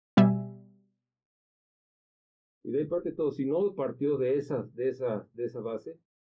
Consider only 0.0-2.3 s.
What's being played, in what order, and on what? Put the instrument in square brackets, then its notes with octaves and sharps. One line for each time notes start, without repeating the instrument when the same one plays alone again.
[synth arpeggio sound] B2 G3 E5 G#5